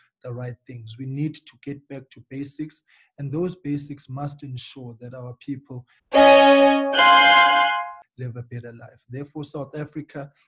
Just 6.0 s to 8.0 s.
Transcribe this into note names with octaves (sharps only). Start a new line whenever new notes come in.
C#4 C#5 D#5 G#5
F5 G#5 C6 F#6 G6